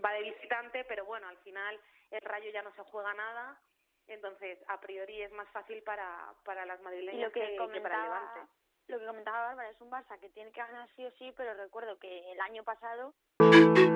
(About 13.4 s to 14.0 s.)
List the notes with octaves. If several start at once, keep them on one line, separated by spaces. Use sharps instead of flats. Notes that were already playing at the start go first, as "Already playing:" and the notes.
Already playing: E3 A3
E4
F#4